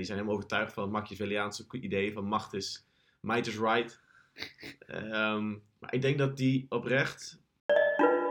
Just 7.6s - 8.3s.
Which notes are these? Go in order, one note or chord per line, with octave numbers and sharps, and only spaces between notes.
D5
D#5
D4 F4 B4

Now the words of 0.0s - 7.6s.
Die zijn helemaal overtuigd van het Machiavelliaanse idee van macht is, might is right. Ehm, maar ik denk dat die oprecht